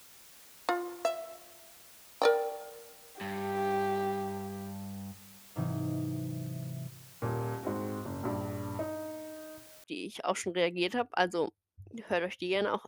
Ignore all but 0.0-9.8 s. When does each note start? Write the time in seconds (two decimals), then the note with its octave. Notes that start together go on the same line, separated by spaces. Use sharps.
0.69 F4
1.05 E5
2.22 A#4 D5 G5
3.21 G2 G4
5.56 G#2 C3 E3 F#3 D#4
7.22 D#1 A#2
7.63 G#2 C4 F#4
8.05 F#1
8.23 A#1 G2 D5
8.79 D#4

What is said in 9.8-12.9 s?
die ich auch schon reagiert habe. Also, hört euch die gerne auch